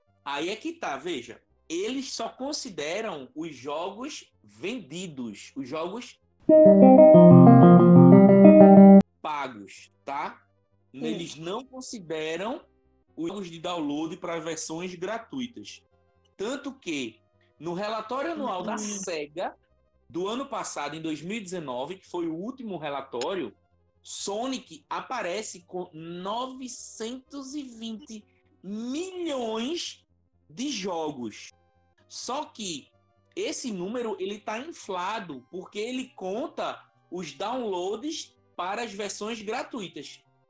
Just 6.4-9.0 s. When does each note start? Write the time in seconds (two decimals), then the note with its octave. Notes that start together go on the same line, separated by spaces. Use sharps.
6.49 D#4
6.65 G3
6.82 C4
6.98 D#4
7.14 F3
7.31 C3
7.47 A#3
7.63 F3
7.80 F3
7.96 C3
8.12 G3
8.29 G3
8.45 D#4
8.61 G3
8.77 G3